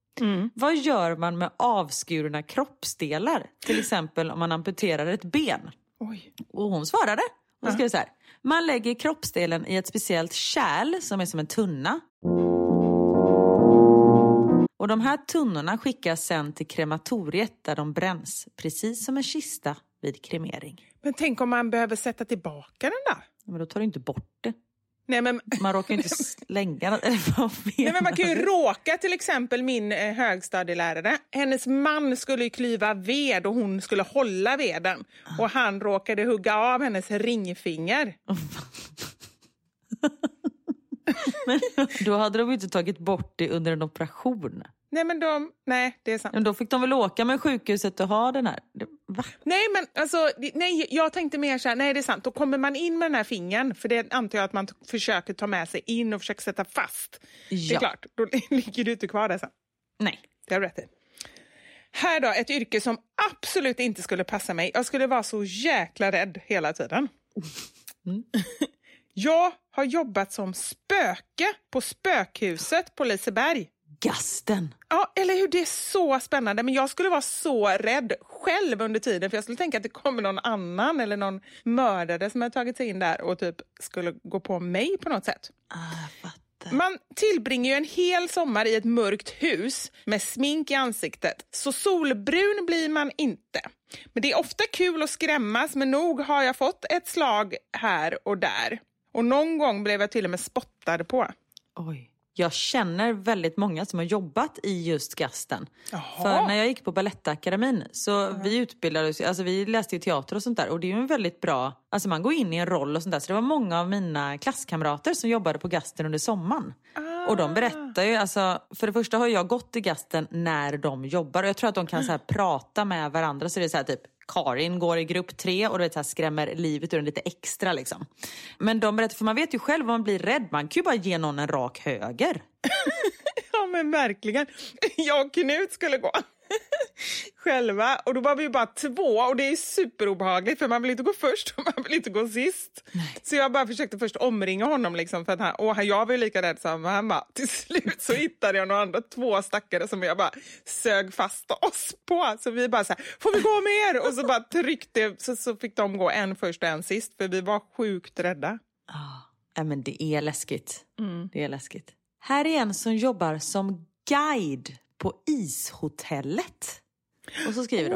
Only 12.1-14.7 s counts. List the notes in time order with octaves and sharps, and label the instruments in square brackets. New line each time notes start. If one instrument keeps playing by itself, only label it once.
[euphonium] F2 [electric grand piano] F3 A#3 F4
[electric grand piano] F3 A#3 D4
[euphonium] F#2 [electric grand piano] F3 A#3 D4 F4
[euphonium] A#2 [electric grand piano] D#3 G#3 B3 F4
[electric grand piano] B2 G#3 D4 F4
F3 B3 D#4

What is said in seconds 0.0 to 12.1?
Mm. Vad gör man med avskurna kroppsdelar? Till exempel om man amputerar ett ben. Oj. Och hon svarade. Hon skrev så här. Man lägger kroppsdelen i ett speciellt kärl som är som en tunna.